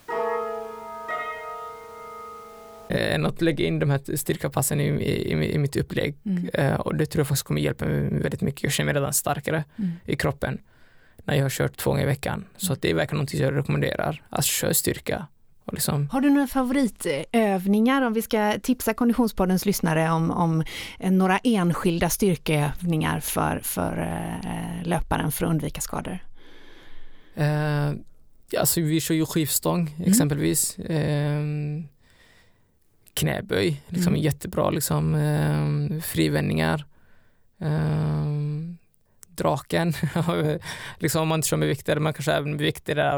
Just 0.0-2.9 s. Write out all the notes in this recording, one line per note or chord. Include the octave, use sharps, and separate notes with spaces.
A3 G#4 A#4
D#5 F5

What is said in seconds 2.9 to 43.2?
eh, än att lägga in de här styrkapassen i, i, i, mitt upplägg Mm. Eh, och det tror jag faktiskt kommer hjälpa mig väldigt mycket. Jag känner mig redan starkare Mm. i kroppen när jag har kört två gånger i veckan. Så att det är verkligen något jag rekommenderar, att köra styrka. Liksom, Har du några favoritövningar om vi ska tipsa Konditionspoddens lyssnare om, om eh, några enskilda styrkeövningar för, för eh, löparen för att undvika skador? eh, alltså vi kör ju skivstång Mm. exempelvis. Eh, knäböj, liksom Mm. jättebra liksom. Eh, frivändningar. Eh, draken, liksom om man inte kör med vikter, man kanske även med vikter där